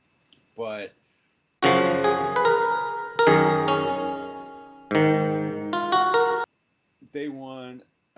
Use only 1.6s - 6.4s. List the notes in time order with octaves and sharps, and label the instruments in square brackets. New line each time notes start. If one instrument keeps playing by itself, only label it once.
[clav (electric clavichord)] F#2 C#3 F3 F#4
G#4
B4
A#4
A#4
F#2 D#3 G#4
C#4
G#2 D#3
F4
F#4
A#4